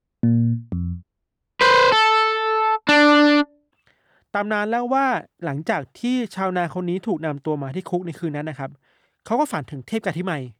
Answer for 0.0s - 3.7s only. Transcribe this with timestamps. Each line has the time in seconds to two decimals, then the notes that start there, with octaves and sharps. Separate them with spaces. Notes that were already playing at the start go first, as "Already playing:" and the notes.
0.23 A#2
0.72 F2
1.61 B4 C5
1.92 A4
2.89 D4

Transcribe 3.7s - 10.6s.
ตำนานแล้วว่าหลังจากที่ชาวนาคนนี้ถูกนำตัวมาที่คุกในคืนนั้นนะครับเขาก็ฝันถึงเทพกาทิไมย